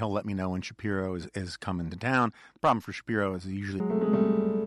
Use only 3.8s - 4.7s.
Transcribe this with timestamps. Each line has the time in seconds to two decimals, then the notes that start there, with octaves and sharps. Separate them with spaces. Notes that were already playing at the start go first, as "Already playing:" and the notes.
Already playing: F#3 G#3
3.90 A3
4.01 G#3
4.13 G3 A3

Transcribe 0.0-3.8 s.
he'll let me know when Shapiro is, is coming to town. The problem for Shapiro is he usually